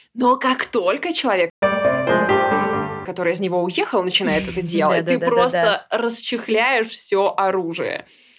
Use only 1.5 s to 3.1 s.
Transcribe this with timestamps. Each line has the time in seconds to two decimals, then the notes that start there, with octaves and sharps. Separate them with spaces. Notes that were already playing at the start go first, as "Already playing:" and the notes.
1.62 G3 D5
1.84 C3 D5
2.07 F3 G#3 C5
2.29 G2 G4
2.51 D3 G3
2.73 G2